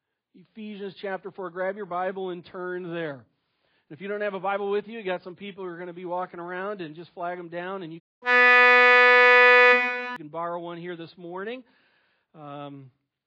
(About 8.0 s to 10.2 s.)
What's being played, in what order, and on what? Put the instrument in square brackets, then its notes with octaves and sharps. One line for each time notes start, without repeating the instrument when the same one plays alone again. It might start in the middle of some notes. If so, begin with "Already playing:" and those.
[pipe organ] B3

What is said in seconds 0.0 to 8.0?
Ephesians chapter 4. Grab your Bible and turn there. If you don't have a Bible with you, you got some people who are going to be walking around, and just flag them down, and you